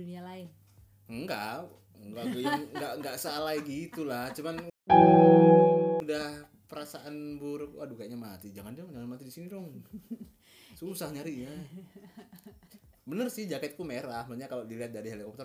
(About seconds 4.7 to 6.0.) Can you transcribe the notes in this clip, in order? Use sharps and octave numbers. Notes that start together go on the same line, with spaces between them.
E3 F#3 G5 G#5